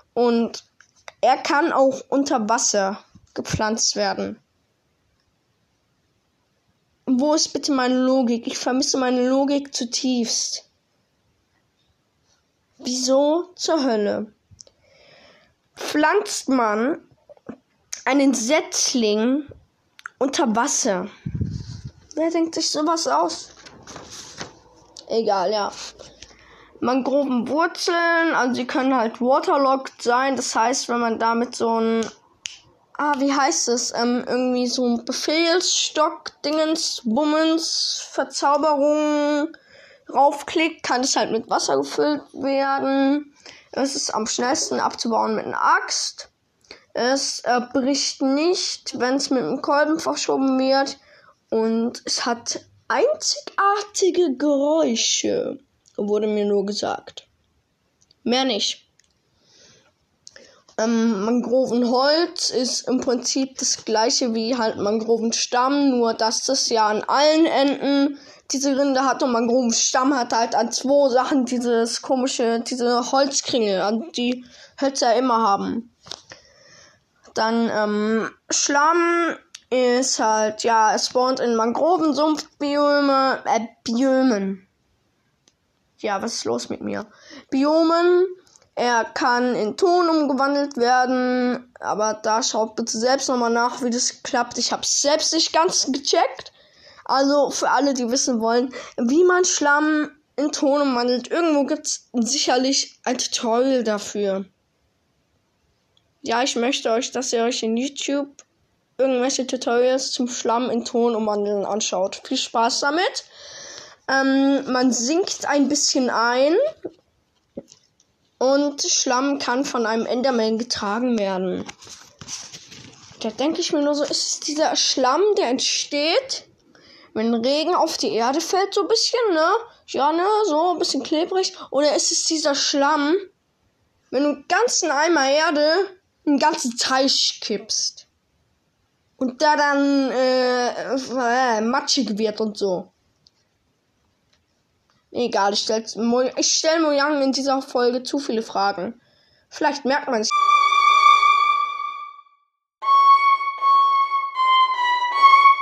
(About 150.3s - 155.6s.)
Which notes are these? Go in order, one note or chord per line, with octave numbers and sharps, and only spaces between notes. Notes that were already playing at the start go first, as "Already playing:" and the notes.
Already playing: D6
C#6
C#6
C6
B5
C#6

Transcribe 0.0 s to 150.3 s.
Und er kann auch unter Wasser gepflanzt werden. Wo ist bitte meine Logik? Ich vermisse meine Logik zutiefst. Wieso zur Hölle? Pflanzt man einen Setzling unter Wasser? Wer denkt sich sowas aus? Egal, ja. Mangrovenwurzeln, also sie können halt waterlogged sein. Das heißt, wenn man damit so ein, ah, wie heißt es, ähm, irgendwie so ein Befehlsstock, Dingens, Bummens, Verzauberung raufklickt, kann es halt mit Wasser gefüllt werden. Es ist am schnellsten abzubauen mit einer Axt. Es äh, bricht nicht, wenn es mit einem Kolben verschoben wird. Und es hat einzigartige Geräusche, wurde mir nur gesagt. Mehr nicht. Ähm, Mangrovenholz ist im Prinzip das gleiche wie halt Mangrovenstamm, nur dass das ja an allen Enden diese Rinde hat und Mangrovenstamm hat halt an zwei Sachen dieses komische, diese Holzkringel, die Hölzer immer haben. Dann ähm, Schlamm ist halt, ja, es spawnt in Mangrovensumpfbiome, äh, Biomen. Ja, was ist los mit mir? Biomen. Er kann in Ton umgewandelt werden, aber da schaut bitte selbst nochmal nach, wie das klappt. Ich habe selbst nicht ganz gecheckt, Also für alle, die wissen wollen, wie man Schlamm in Ton umwandelt. Irgendwo gibt es sicherlich ein Tutorial dafür. Ja, ich möchte euch, dass ihr euch in YouTube irgendwelche Tutorials zum Schlamm in Ton umwandeln anschaut. Viel Spaß damit. Ähm, man sinkt ein bisschen ein und Schlamm kann von einem Enderman getragen werden. Da denke ich mir nur so, ist es dieser Schlamm, der entsteht, wenn Regen auf die Erde fällt, so ein bisschen, ne? Ja, ne? So ein bisschen klebrig. Oder ist es dieser Schlamm, wenn du einen ganzen Eimer Erde einen ganzen Teich kippst? Und da dann äh, äh, matschig wird und so. Egal, ich stelle ich stell Mojang in dieser Folge zu viele Fragen. Vielleicht merkt man es.